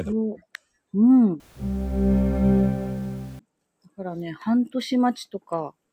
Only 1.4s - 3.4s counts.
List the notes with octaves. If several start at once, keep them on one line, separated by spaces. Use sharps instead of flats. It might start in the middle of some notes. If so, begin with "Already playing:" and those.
C2 C3 G3